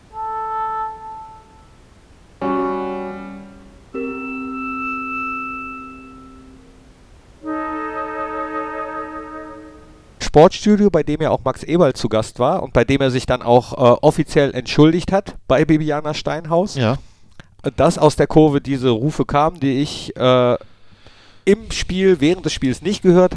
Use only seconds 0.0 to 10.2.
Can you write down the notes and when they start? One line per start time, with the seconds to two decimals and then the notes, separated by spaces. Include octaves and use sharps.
0.13 A4
2.41 G3 C#4 F#4
3.94 C4 G4 A#4 E6
7.43 D#4 A4 C#5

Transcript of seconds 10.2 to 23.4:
Sportstudio, bei dem ja auch Max Eberl zu Gast war und bei dem er sich dann auch äh, offiziell entschuldigt hat bei Bibiana Steinhaus Ja. dass aus der Kurve diese Rufe kamen, die ich äh, im Spiel, während des Spiels nicht gehört